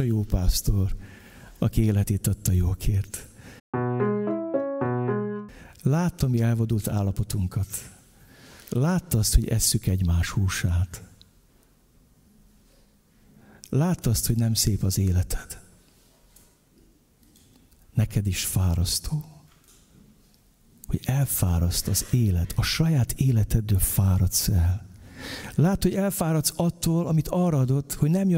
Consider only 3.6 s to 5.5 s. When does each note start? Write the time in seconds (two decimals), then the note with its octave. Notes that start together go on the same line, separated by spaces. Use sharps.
3.74 B2
4.00 G#3
4.27 E4
4.54 C#4
4.81 B2
5.08 G#3